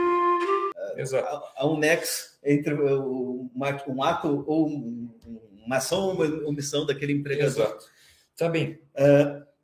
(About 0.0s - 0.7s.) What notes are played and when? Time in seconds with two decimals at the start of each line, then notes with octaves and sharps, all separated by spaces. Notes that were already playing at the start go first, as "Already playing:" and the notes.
Already playing: F4
0.39 F4
0.45 G4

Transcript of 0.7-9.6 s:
Exato. há, há um nexo entre um ato ou um, uma ação ou uma omissão daquele empregador. Exato. Tá bem. Uh,